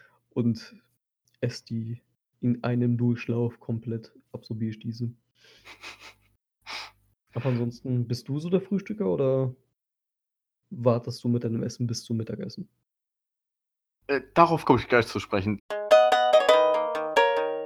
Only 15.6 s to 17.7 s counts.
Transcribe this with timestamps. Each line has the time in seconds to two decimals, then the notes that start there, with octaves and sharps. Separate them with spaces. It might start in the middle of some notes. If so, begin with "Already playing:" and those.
15.70 G#3
15.91 B3 D#5 F#5
16.12 B3 D#5 F#5
16.33 E3 D#5
16.40 C#5
16.49 D#3 B4 D#5
16.74 A#3
16.95 D#3
17.16 A#3 A#4 C#5
17.37 D#3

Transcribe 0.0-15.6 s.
und esse die in einem Durchlauf komplett absorbiere ich diese. Aber ansonsten, bist du so der Frühstücker oder wartest du mit deinem Essen bis zum Mittagessen? Äh, darauf komme ich gleich zu sprechen.